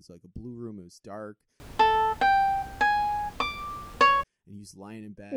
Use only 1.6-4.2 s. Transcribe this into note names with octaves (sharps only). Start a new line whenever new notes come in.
A4
G5
G#5
D6
C#5